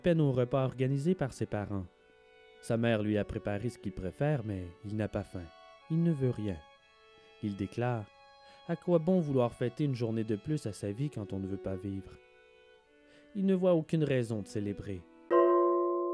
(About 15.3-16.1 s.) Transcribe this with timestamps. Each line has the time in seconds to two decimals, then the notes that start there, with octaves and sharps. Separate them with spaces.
15.31 F4 B4 C#5 E5 C6